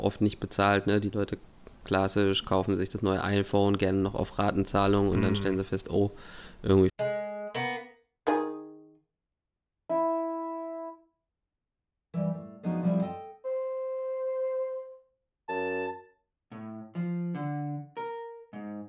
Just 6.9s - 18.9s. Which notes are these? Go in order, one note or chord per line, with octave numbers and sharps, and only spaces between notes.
G#3
A#3 B3
D#3 G#4
E4
E3 G3
A2
F3 G#3 B3 D4 D#4 F#4
F3 G3 C4 E4 F4 G#4
A4 D#5 G5
C5
F#2 A5
A2
F3
D3
A#4
G#2